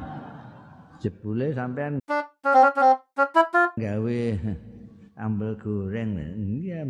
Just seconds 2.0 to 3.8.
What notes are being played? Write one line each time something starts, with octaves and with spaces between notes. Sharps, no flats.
D4
C#4
C4
C#4
C#4
C4
C#4
E4
F4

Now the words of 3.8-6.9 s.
gawe sambal goreng. Iya,